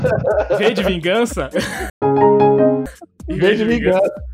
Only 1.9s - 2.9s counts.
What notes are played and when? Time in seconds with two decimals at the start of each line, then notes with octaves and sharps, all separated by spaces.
2.02 C#3 G#5
2.16 G#5
2.21 G#3 A#5
2.39 C#3 G#5
2.58 C4 D#5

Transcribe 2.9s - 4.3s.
Em Vem de vingança.